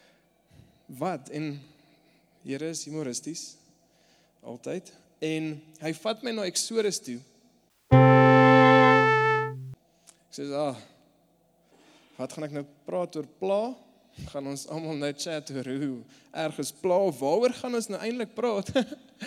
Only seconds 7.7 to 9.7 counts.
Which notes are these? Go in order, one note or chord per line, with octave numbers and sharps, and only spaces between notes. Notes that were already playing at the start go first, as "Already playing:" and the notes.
C3 C4 A4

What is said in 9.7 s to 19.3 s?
Ek sê, "Ah, wat gaan ek nou praat oor pla? Gaan ons almal nou chat oor hoe erg is pla of waaroor gaan ons nou eintlik praat?"